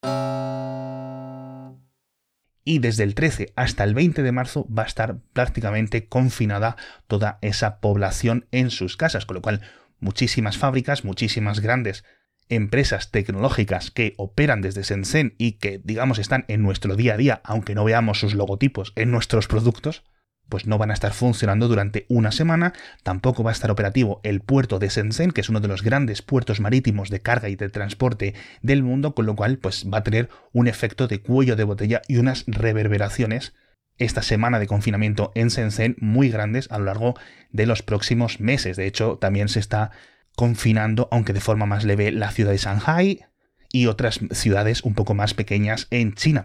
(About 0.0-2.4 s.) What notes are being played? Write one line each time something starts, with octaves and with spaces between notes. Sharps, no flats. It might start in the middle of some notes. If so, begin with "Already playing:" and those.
C3 C#4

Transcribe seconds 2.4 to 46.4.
y desde el 13 hasta el 20 de marzo va a estar prácticamente confinada toda esa población en sus casas, con lo cual muchísimas fábricas, muchísimas grandes empresas tecnológicas que operan desde Shenzhen y que digamos están en nuestro día a día, aunque no veamos sus logotipos en nuestros productos, pues no van a estar funcionando durante una semana, tampoco va a estar operativo el puerto de Shenzhen, que es uno de los grandes puertos marítimos de carga y de transporte del mundo, con lo cual pues va a tener un efecto de cuello de botella y unas reverberaciones esta semana de confinamiento en Shenzhen muy grandes a lo largo de los próximos meses. De hecho, también se está confinando, aunque de forma más leve, la ciudad de Shanghai, y otras ciudades un poco más pequeñas en China.